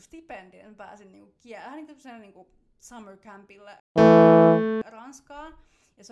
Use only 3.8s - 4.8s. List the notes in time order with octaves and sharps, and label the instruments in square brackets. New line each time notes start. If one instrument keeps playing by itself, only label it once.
[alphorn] E3 [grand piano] A3